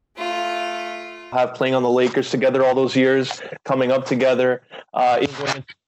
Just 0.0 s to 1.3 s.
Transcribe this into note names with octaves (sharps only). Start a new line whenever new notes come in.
A3 F4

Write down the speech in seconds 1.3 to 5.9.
have playing on the Lakers together all those years, coming up together. Uh, I